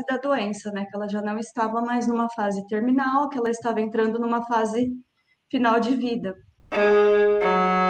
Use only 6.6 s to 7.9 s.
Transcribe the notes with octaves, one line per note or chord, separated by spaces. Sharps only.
G#3
F#3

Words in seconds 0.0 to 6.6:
da doença, né? Que ela já não estava mais numa fase terminal, que ela estava entrando numa fase final de vida.